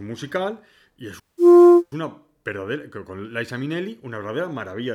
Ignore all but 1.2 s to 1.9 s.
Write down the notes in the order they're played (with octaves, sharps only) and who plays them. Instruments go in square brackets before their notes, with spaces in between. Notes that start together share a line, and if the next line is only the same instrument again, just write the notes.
[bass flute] F4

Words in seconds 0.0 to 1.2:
un musical y es